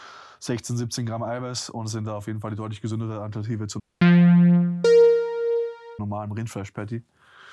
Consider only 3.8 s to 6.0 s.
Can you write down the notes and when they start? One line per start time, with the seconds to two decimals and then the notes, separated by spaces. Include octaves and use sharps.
4.01 F3
4.84 A#4